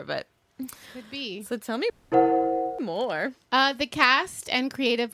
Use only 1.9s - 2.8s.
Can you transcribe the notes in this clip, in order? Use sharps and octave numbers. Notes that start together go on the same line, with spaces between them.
E4 A#4 C5 F#5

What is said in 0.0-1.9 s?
but Could be. so tell me